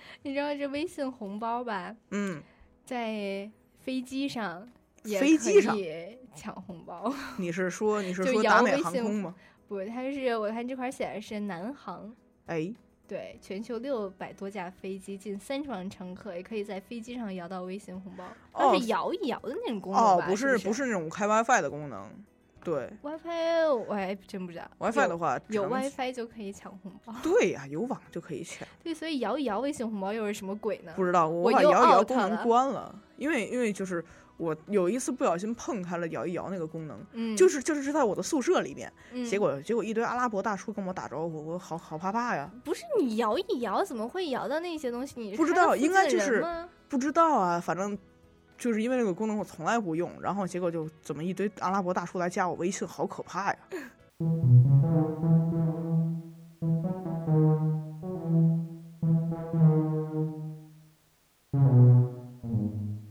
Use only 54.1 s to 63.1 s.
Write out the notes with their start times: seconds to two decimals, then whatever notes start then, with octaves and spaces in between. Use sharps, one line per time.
54.20 E3
54.43 B2
54.65 C#3
54.83 E3
54.93 D#3
55.23 E3
55.52 E3
55.64 D#3
55.75 E3
56.62 E3
56.84 F#3
57.05 E3
57.27 D#3
58.03 F#3
58.15 E3
59.02 E3
59.31 E3
59.53 E3
59.61 D#3
61.53 C#3
61.65 B2
62.44 A#2
62.53 G#2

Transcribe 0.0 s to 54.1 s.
你知道这微信红包吧？嗯，在飞机上也飞机上抢红包。你是说你是说达美航空吗？不，它是我看这块写的是南航。哎，对，全球六百多架飞机，近三十万乘客，也可以在飞机上摇到微信红包，哦它是摇一摇的那种功能吧？，哦不是不是那种开 WiFi 的功能，对 WiFi，我还真不知道。WiFi 的话有 WiFi 就可以抢红包。对呀、有网就可以抢。对，所以摇一摇微信红包又是什么鬼呢？不知道，我把摇一摇功能了关了，因为因为就是我有一次不小心碰开了摇一摇那个功能，嗯就是就是在我的宿舍里面，嗯结果结果一堆阿拉伯大叔跟我打招呼，我好好怕怕呀，不是你摇一摇，怎么会摇到那些东西？你不知道应该就是？不知道啊，反正就是因为那个功能我从来不用，然后结果就怎么一堆阿拉伯大叔来加我微信，好可怕呀！